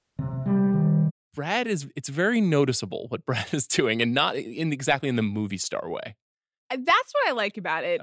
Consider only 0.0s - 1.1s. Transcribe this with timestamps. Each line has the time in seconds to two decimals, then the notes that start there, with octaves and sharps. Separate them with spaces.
0.19 C3
0.46 G3
0.73 D#3